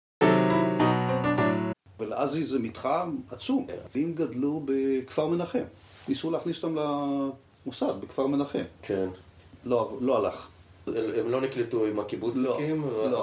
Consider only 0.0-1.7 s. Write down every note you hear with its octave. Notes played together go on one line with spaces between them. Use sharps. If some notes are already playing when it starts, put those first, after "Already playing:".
C3 D#3 F#3 A4
E4
B2 F#3 D#4
C4
D4
A2 F#3 D4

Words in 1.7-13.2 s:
ולעזי זה מתחם עצום. הם גדלו בכפר מנחם. ניסו להכניס אותם למוסד בכפר מנחם. כן. לא, לא הלך. הם לא נקלטו עם הקיבוצניקים, לא, לא.